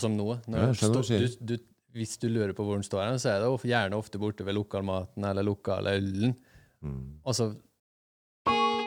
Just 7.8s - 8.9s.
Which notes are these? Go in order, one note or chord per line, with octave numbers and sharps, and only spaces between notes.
A#3 G#4 C#6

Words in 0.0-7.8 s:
som nå. Ja, hva du du, du, hvis du lurer på hvor han står, så er det gjerne ofte borte ved lokalmaten eller lokale ølen. Mm. Og så